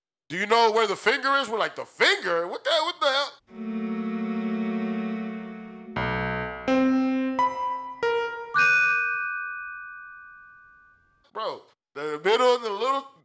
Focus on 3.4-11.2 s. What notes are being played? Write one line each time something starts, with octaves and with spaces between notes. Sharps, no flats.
F#3 A3 A#3
B1
C4
B5
A#4
D6 F#6 G6 D#7